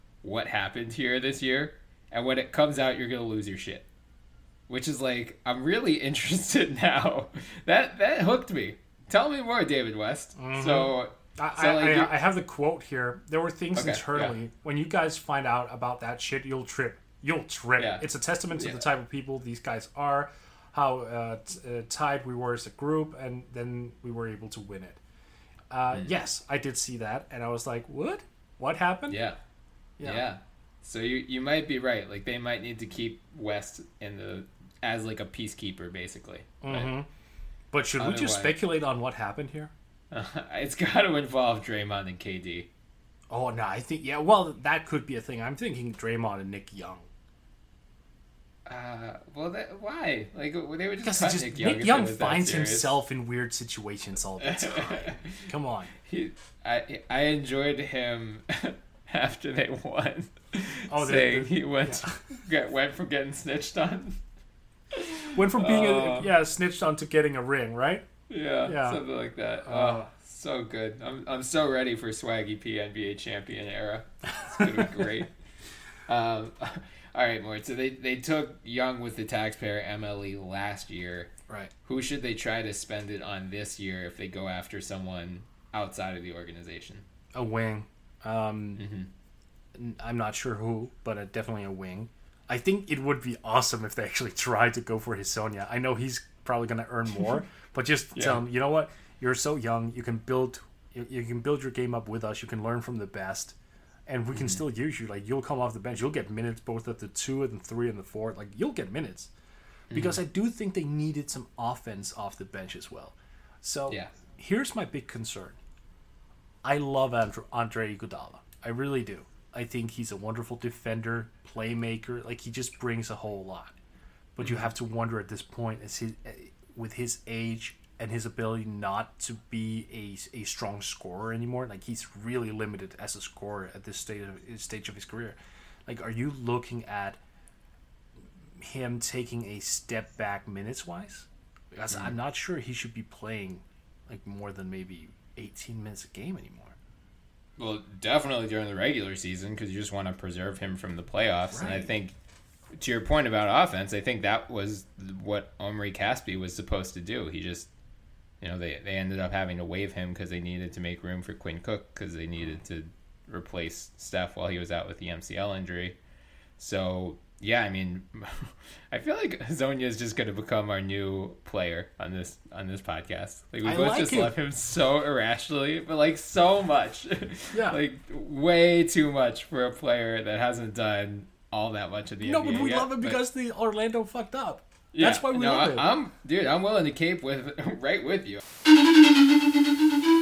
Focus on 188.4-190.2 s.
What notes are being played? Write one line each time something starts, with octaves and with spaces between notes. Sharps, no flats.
D#4
D4
E4
D#4
D4
C#4
D4
D4
D4
D4
D#4
D4
E4